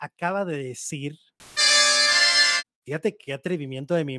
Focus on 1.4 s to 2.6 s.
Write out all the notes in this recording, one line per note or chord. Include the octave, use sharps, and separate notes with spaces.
C4 G#4 C#5 D5
G#3 D4 C5 D5 F5 C6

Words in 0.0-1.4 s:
acaba de decir,